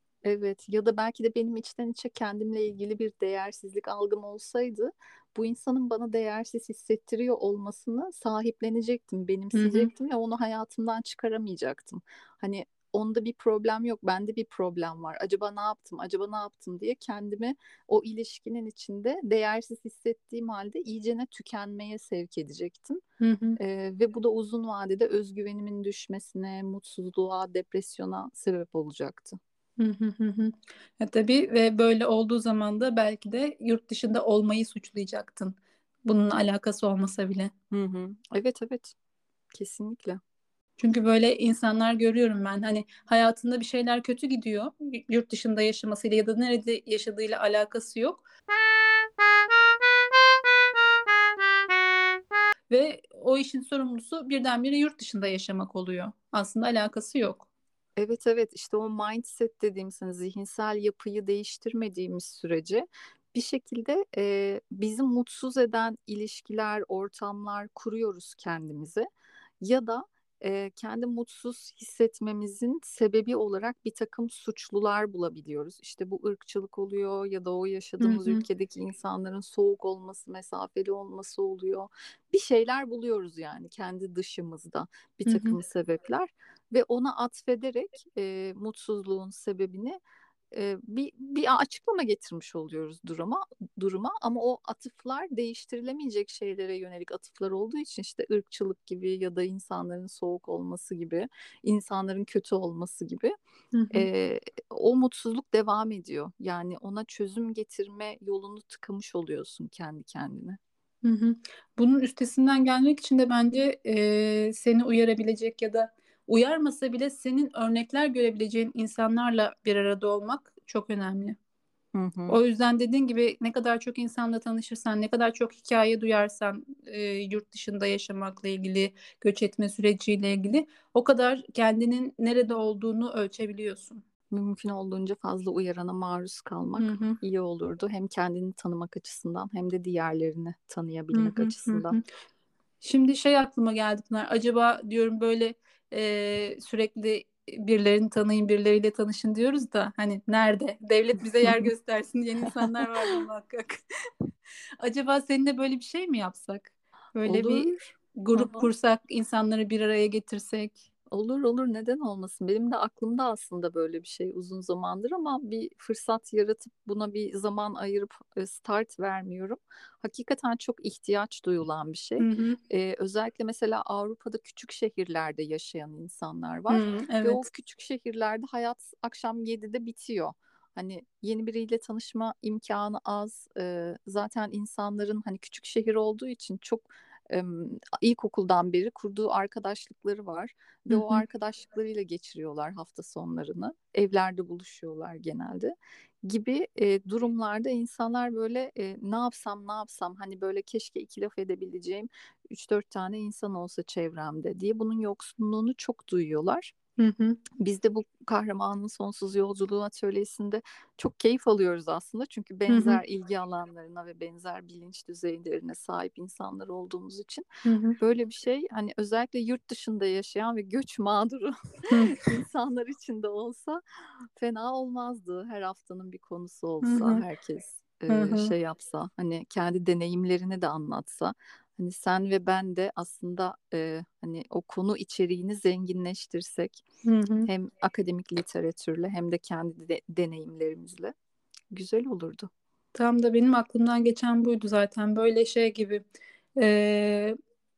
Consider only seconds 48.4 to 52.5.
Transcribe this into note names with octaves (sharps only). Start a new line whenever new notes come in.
G#4
A4
G#4
A#4
B4
C5
B4
A#4
G#4
G4
F#4
G#4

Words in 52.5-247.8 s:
Ve o işin sorumlusu birdenbire yurt dışında yaşamak oluyor. Aslında alakası yok. Evet evet işte o mindset dediğimiz zihinsel yapıyı değiştirmediğimiz sürece bir şekilde e, bizi mutsuz eden ilişkiler, ortamlar kuruyoruz kendimize ya da e, kendi mutsuz hissetmemizin sebebi olarak bir takım suçlular bulabiliyoruz. İşte bu ırkçılık oluyor ya da o yaşadığımız hı. ülkedeki insanların soğuk olması, mesafeli olması oluyor. Bir şeyler buluyoruz yani kendi dışımızda bir takım sebepler ve ona atfederek e, mutsuzluğun sebebini e, bir bir açıklama getirmiş oluyoruz duruma duruma ama o atıflar değiştirilemeyecek şeylere yönelik atıflar olduğu için işte ırkçılık gibi ya da insanların soğuk olması gibi insanların kötü olması gibi Hı hı. e, o mutsuzluk devam ediyor yani ona çözüm getirme yolunu tıkamış oluyorsun kendi kendine. Hı hı. Bunun üstesinden gelmek için de bence e, seni uyarabilecek ya da uyarmasa bile senin örnekler görebileceğin insanlarla bir arada olmak çok önemli. Hı hı. O yüzden dediğin gibi ne kadar çok insanla tanışırsan, ne kadar çok hikaye duyarsan e, yurt dışında yaşamakla ilgili, göç etme süreciyle ilgili o kadar kendinin nerede olduğunu ölçebiliyorsun. Mümkün olduğunca fazla uyarana maruz Hı kalmak hı. iyi olurdu. Hem kendini tanımak açısından hem de diğerlerini Hı tanıyabilmek hı, hı açısından. hı. Şimdi şey aklıma geldi Pınar. Acaba diyorum böyle e, sürekli birilerini tanıyın, birileriyle tanışın diyoruz da hani nerede? Devlet bize yer göstersin diyen insanlar vardır muhakkak. Acaba seninle böyle bir şey mi yapsak? Böyle bir Olur. grup Aha. kursak, insanları bir araya getirsek. Olur olur neden olmasın? Benim de aklımda aslında böyle bir şey uzun zamandır ama bir fırsat yaratıp buna bir zaman ayırıp e, start vermiyorum. Hakikaten çok ihtiyaç duyulan bir şey. Hı hı. Ee, özellikle mesela Avrupa'da küçük şehirlerde yaşayan insanlar var Hı, ve o evet. küçük şehirlerde hayat akşam 7'de bitiyor. Hani yeni biriyle tanışma imkanı az. Ee, zaten insanların hani küçük şehir olduğu için çok em, ilkokuldan beri kurduğu arkadaşlıkları var ve o hı. arkadaşlıklarıyla geçiriyorlar hafta sonlarını. Evlerde buluşuyorlar genelde gibi e, durumlarda insanlar böyle e, ne yapsam ne yapsam hani böyle keşke iki laf edebileceğim 3-4 tane insan olsa çevremde diye bunun yoksunluğunu çok duyuyorlar. Hı hı. Biz de bu kahramanın sonsuz yolculuğu atölyesinde çok keyif alıyoruz aslında. Çünkü Hı hı. benzer ilgi alanlarına ve benzer bilinç düzeylerine sahip insanlar olduğumuz için Hı hı. böyle bir şey hani özellikle yurt dışında yaşayan ve göç mağduru Hı insanlar için de olsa fena olmazdı. Her haftanın bir konusu hı. olsa herkes Hı e, hı. şey yapsa hani kendi deneyimlerini de anlatsa. Hani sen ve ben de aslında e, hani o konu içeriğini zenginleştirsek Hı hı. hem akademik literatürle hem de kendi de- deneyimlerimizle güzel olurdu. Tam da benim aklımdan geçen buydu zaten. Böyle şey gibi. Ee,